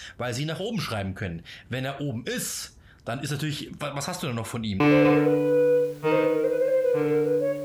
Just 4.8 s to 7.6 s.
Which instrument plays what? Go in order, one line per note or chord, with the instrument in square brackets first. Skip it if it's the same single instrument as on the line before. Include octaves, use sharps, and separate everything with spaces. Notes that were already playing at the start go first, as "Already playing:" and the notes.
Already playing: [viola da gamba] D3
[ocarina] C5
B4
A#4
B4
[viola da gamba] D#3 [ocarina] A#4
[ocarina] C5
B4
A#4
C5
B4
C5
C#5
C5
B4
[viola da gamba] D3 [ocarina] A#4
[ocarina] A#4
B4
C#5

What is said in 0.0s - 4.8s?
Weil sie ihn nach oben schreiben können. Wenn er oben ist, dann ist natürlich, was hast du denn noch von ihm?